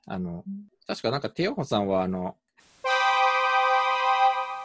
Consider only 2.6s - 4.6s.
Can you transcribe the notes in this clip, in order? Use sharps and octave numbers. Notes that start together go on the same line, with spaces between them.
C5 G5 B5 D6 D#6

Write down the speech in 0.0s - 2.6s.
あの、確かなんかテヨンホさんは、あの、